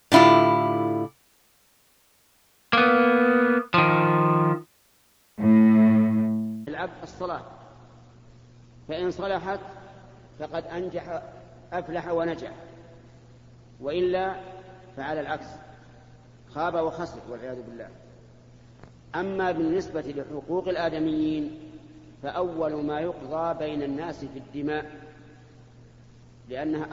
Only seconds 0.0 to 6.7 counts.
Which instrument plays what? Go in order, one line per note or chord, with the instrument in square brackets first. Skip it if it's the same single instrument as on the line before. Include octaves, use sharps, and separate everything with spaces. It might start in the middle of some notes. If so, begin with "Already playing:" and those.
[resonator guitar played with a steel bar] A2 D3 E4 F4 G4
[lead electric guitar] A#3 B3
D#3 F3
[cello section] A2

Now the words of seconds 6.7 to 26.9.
العبد الصلاة. فإن صلحت فقد أنجح أفلح ونجح. وإلا فعلى العكس خاب وخسر والعياذ بالله. أما بالنسبة لحقوق الآدميين فأول ما يقضى بين الناس في الدماء لأنها